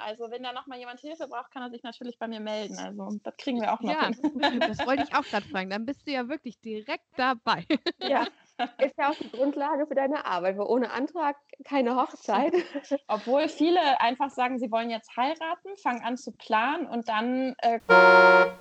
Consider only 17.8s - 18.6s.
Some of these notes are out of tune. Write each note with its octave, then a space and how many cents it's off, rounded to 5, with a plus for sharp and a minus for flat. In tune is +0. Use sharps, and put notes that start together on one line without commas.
F#3 -5 F4 +0 A#4 +0